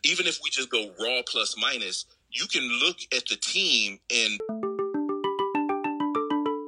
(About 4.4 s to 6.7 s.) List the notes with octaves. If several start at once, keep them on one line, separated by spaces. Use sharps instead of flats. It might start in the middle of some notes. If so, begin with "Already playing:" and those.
Already playing: A4
A3
G4
G4
D4
G4
G4 B5
G4 B5
D4 A5
G4 G5
D4 A5
D4 B5
A4 D6
D4 B5
A4 B5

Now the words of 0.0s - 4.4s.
Even if we just go raw plus minus, you can look at the team and